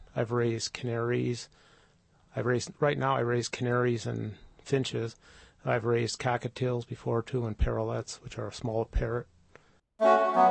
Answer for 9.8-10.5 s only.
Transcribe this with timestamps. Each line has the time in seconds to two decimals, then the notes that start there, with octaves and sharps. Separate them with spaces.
10.01 A3 C#4 F#4
10.35 F#3 B3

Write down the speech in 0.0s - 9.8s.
I've raised canaries. I've raised right now. I raise canaries and finches. I've raised cockatiels before too, and parrotlets, which are a small parrot.